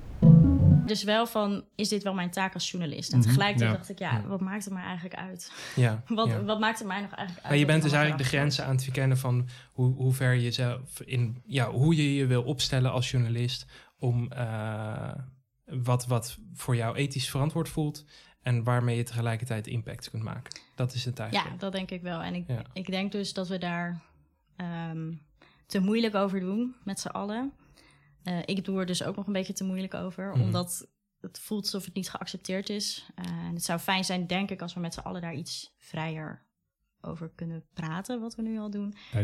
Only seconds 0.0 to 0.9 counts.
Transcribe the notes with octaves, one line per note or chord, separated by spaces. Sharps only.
C#3 E3 A3
E2 C#4
F#2 D3 F3
B3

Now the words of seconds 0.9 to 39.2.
dus wel van, is dit wel mijn taak als journalist? En mhm. tegelijkertijd dacht ik, ja, wat maakt het mij eigenlijk uit? Ja, wat, wat maakt het mij nog eigenlijk uit? Maar je bent dus eigenlijk de grenzen aan het verkennen van hoe, hoe ver je zelf in, ja, hoe je je wil opstellen als journalist om uh, wat, wat voor jou ethisch verantwoord voelt en waarmee je tegelijkertijd impact kunt maken. Dat is het eigenlijk. Ja, dat denk ik wel. En ik, ik denk dus dat we daar um, te moeilijk over doen met z'n allen. Uh, ik doe er dus ook nog een beetje te moeilijk over, mm. omdat het voelt alsof het niet geaccepteerd is. Uh, en het zou fijn zijn, denk ik, als we met z'n allen daar iets vrijer over kunnen praten, wat we nu al doen. Bij